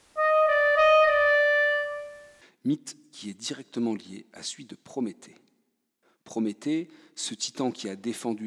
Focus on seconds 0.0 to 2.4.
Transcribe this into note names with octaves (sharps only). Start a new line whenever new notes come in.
D#5
D5
D#5
D5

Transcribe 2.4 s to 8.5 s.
mythe qui est directement lié à celui de Prométhée. Prométhée, ce titan qui a défendu